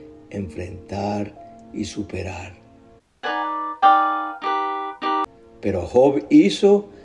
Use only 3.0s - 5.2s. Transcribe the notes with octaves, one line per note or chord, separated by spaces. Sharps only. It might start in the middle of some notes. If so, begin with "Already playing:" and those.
D#4 G#4 B4 D5 F#5 G#5
D#4 G#4 B4 D5 F5 G5
D#4 G4 B4
D#4 G4 B4